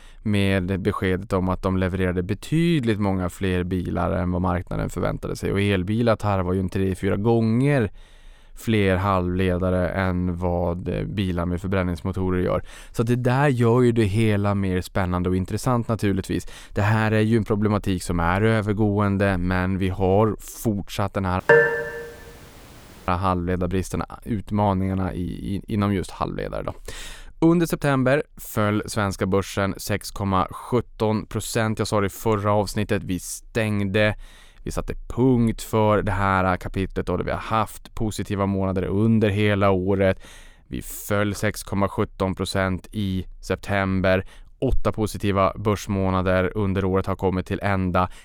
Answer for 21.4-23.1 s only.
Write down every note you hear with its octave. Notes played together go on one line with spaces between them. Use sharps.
A#4 D5 A#5 G6 A6